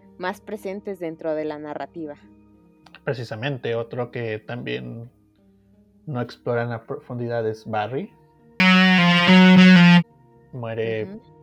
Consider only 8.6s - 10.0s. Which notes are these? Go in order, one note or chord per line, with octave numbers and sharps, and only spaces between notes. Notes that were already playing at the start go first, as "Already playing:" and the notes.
Already playing: F#3
F3
F#3
F#3
F3